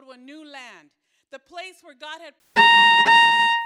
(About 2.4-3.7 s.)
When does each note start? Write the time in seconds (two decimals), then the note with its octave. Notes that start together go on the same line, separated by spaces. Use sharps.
2.57 A#5
3.08 A#5